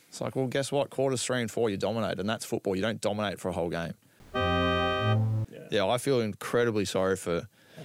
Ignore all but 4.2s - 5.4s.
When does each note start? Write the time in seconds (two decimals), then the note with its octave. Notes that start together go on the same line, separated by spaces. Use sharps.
4.34 F2 C4 G4 D#5
5.00 A2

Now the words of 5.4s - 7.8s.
Yeah. I feel incredibly sorry for